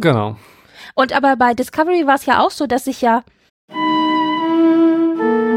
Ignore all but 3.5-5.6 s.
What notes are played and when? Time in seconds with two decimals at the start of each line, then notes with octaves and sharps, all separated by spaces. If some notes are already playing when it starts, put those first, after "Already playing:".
3.74 D#4 B5
4.40 E4
5.18 A#3 A4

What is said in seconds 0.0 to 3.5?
Genau. Und aber bei Discovery war es ja auch so, dass sich ja